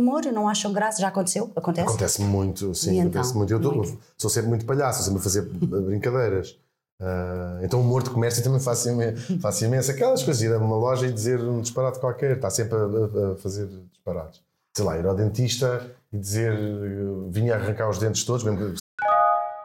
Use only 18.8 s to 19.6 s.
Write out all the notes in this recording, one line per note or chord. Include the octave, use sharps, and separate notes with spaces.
D#5 F5 G#5 D#6 F#6